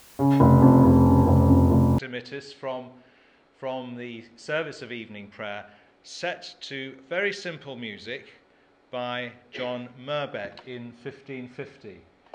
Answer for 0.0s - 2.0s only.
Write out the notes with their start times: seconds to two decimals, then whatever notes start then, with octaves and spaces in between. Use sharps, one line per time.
0.19 C#3
0.40 F1
0.62 F2
0.84 F1
1.05 C#3
1.26 F1
1.49 F2
1.71 F1